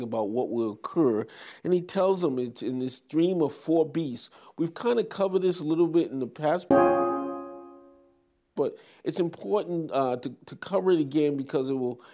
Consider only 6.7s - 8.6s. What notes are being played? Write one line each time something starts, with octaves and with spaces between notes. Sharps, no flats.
C#4 F4 G#4 C#5 G5